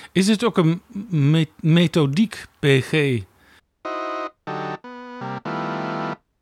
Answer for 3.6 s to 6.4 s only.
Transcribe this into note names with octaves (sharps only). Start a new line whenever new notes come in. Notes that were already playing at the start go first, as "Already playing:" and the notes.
D#4 E4 F#4 C5 D#5
D3 F#3 D#4 G4 A4
B3
C3 G3 A#3
D#3 G3 A3 B3 E4 F4